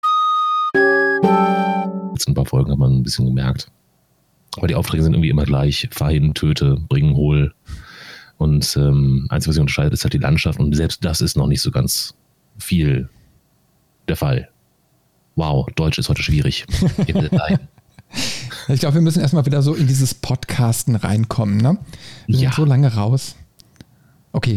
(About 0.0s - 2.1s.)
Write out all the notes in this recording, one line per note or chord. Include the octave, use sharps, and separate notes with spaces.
D#6
C#4 G4 G#6
F#3 G3 A4 G5